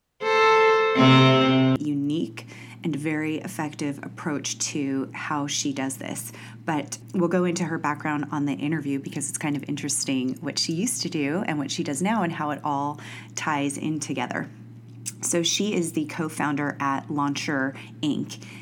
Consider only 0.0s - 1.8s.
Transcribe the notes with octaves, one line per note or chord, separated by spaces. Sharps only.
A4 C5
C3 C4